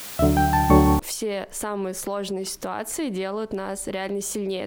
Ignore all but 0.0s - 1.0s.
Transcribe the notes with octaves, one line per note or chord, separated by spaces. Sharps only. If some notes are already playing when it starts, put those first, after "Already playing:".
D2 D3 F#3 E5
G5
A5
D2 D3 F#3 C#6